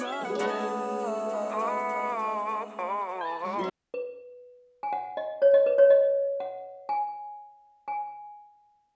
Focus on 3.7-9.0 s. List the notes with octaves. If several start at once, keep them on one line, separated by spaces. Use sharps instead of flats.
B4
G#5
F#5
D#5
C#5
D#5
B4
C#5
D#5
F#5
G#5
G#5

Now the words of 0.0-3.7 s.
na